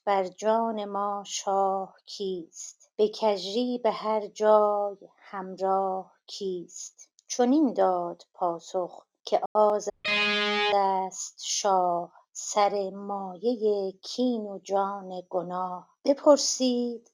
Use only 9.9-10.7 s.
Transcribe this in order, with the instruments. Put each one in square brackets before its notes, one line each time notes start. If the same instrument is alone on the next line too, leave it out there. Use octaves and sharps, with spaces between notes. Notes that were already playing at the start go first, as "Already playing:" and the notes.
[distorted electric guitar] G#4 D#5